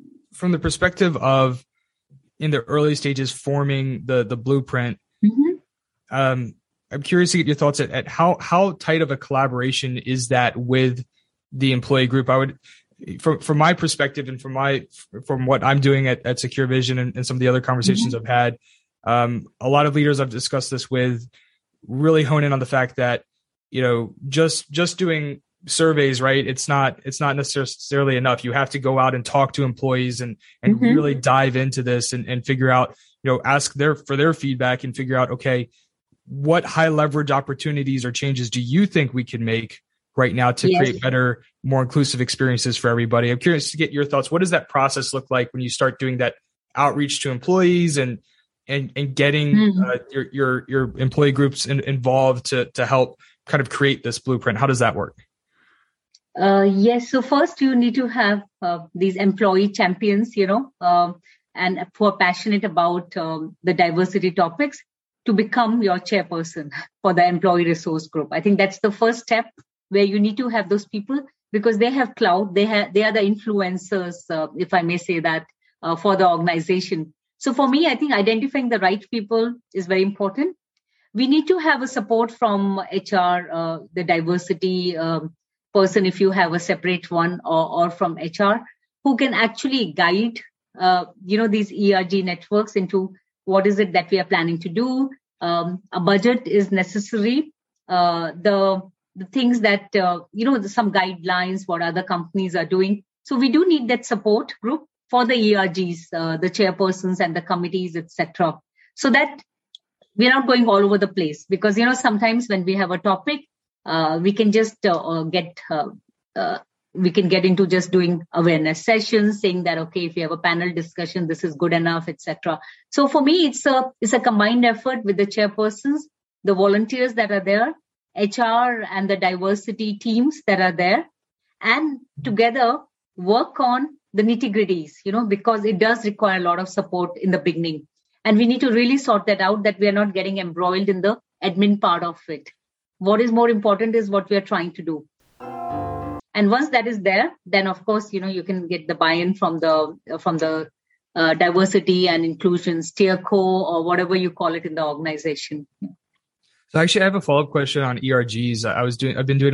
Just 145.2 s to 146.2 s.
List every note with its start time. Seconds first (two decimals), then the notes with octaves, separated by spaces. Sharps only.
145.40 B2 C4 F4 C6 E6 F6
145.69 D2 G2
146.01 A3 C#4 D4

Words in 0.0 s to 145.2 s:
from the perspective of in the early stages forming the the blueprint mm-hmm. um I'm curious to get your thoughts at, at how how tight of a collaboration is that with the employee group. I would from from my perspective and from my from what I'm doing at, at SecureVision and, and some of the other conversations mm-hmm. I've had, um, a lot of leaders I've discussed this with really hone in on the fact that you know just just doing surveys right it's not it's not necessarily enough you have to go out and talk to employees and and mm-hmm. really dive into this and, and figure out you know ask their for their feedback and figure out okay what high leverage opportunities or changes do you think we can make right now to yes. create better, more inclusive experiences for everybody? I'm curious to get your thoughts. What does that process look like when you start doing that outreach to employees and and and getting mm-hmm. uh, your your your employee groups in, involved to to help kind of create this blueprint? How does that work? Uh, yes. So first, you need to have uh, these employee champions, you know, um, and who are passionate about um, the diversity topics to become your chairperson for the employee resource group. I think that's the first step where you need to have those people because they have clout. They have they are the influencers, uh, if I may say that, uh, for the organization. So for me, I think identifying the right people is very important. We need to have a support from HR, uh, the diversity um, person, if you have a separate one, or, or from HR, who can actually guide, uh, you know, these ERG networks into what is it that we are planning to do. Um, a budget is necessary. Uh, the the things that uh, you know some guidelines what other companies are doing. So we do need that support group for the ergs uh, the chairpersons and the committees etc so that we're not going all over the place because you know sometimes when we have a topic uh, we can just uh, uh, get we can get into just doing awareness sessions saying that okay if you have a panel discussion this is good enough etc so for me it's a it's a combined effort with the chairpersons the volunteers that are there hr and the diversity teams that are there and together work on the nitty gritties you know because it does require a lot of support in the beginning. And we need to really sort that out that we are not getting embroiled in the admin part of it what is more important is what we are trying to do.